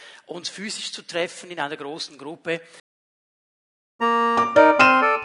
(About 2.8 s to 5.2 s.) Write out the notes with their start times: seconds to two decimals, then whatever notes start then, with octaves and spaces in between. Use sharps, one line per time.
4.01 A#3 A#5
4.37 D6
4.56 D#4 A#4 D5
4.79 C4 C6 F6 D#7 E7
5.02 A4 D5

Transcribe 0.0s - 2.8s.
uns physisch zu treffen in einer großen Gruppe.